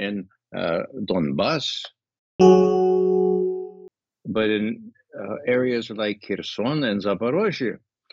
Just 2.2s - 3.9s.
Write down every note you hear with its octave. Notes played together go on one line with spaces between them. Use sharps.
F#3 F#4 G#4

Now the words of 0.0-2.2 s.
in uh, Donbass,